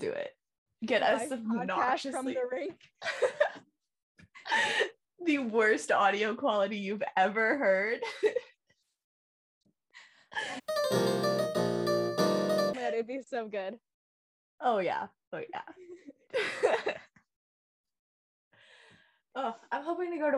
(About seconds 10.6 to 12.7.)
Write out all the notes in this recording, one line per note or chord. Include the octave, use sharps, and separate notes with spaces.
D#5
D5
C5
C2 C3 F3 A#3 A#4
C5
D5
D#5
A#1 A#2 F3 D#5
D5
G2 D3 F3 A#3 D#4 D5
D#5
D5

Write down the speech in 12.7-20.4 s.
my god, it'd be so good. Oh yeah. Oh yeah. oh, I'm hoping to go to